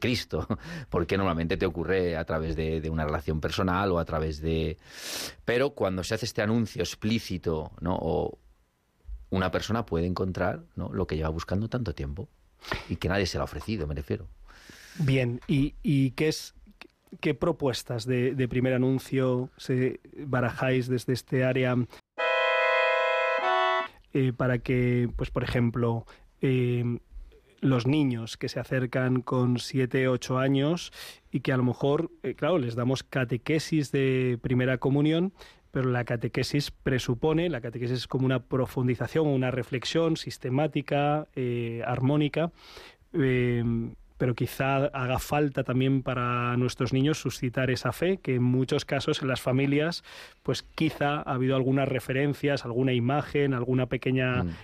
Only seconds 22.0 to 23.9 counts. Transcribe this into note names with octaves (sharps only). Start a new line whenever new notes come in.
B4 C5 D#5 E5 G#5 C6
F#4 E5 F#5 A5 B5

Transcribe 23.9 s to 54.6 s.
eh, para que, pues por ejemplo, eh, los niños que se acercan con 7, 8 años y que a lo mejor, eh, claro, les damos catequesis de primera comunión, pero la catequesis presupone, la catequesis es como una profundización, una reflexión sistemática, eh, armónica, pero quizá haga falta también para nuestros niños suscitar esa fe, que en muchos casos en las familias, pues quizá ha habido algunas referencias, alguna imagen, alguna pequeña mm.